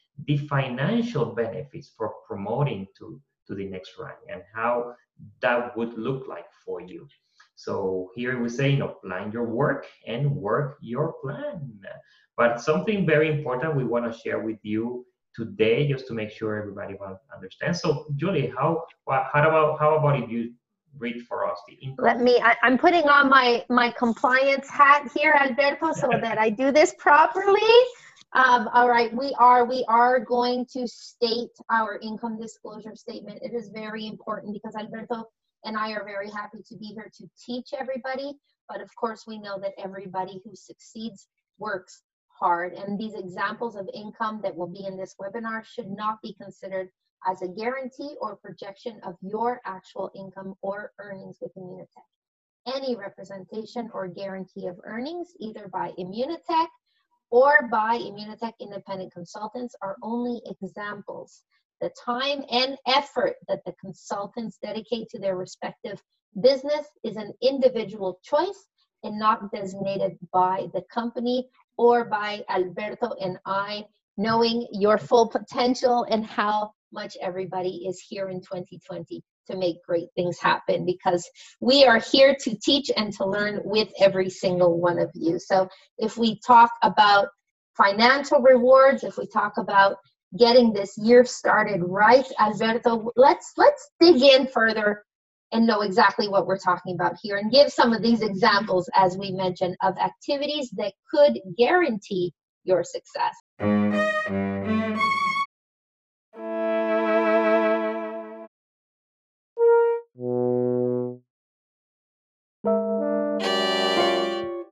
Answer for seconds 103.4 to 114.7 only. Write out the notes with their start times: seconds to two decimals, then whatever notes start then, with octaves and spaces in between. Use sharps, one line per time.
103.59 G#2
103.95 D#5
104.30 G2
104.64 A3
104.98 C#6
106.39 A3 E4
109.59 A#4
110.17 B2
112.64 G#3 A#4 E5
112.99 D4
113.40 F#2 G4 D5
113.97 F4 C#5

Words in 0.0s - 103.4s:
the financial benefits for promoting to, to the next rank and how that would look like for you. So here we say, you know, plan your work and work your plan. But something very important we want to share with you today just to make sure everybody understands. So Julie, how how about how about if you read for us the income? Let me. I, am putting on my my compliance hat here, Alberto, so that I do this properly. Um, all right, we are we are going to state our income disclosure statement. It is very important because Alberto and I are very happy to be here to teach everybody. But of course, we know that everybody who succeeds works hard. And these examples of income that will be in this webinar should not be considered as a guarantee or projection of your actual income or earnings with Immunotec. Any representation or guarantee of earnings, either by Immunotec or by Immunotec independent consultants, are only examples. The time and effort that the consultants dedicate to their respective business is an individual choice and not designated by the company or by Alberto and I, knowing your full potential and how much everybody is here in 2020 to make great things happen because we are here to teach and to learn with every single one of you. So if we talk about financial rewards, if we talk about getting this year started right, Alberto, let's let's dig in further and know exactly what we're talking about here and give some of these examples, as we mentioned, of activities that could guarantee your success.